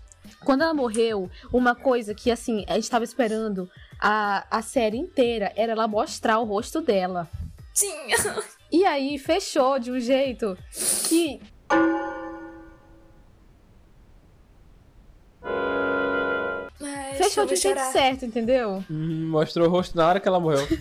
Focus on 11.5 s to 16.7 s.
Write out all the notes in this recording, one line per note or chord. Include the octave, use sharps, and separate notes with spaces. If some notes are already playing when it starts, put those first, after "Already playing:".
E4 F#4 C5 C#5 G#5 D6
C#2 F#2 G#3 B4 F5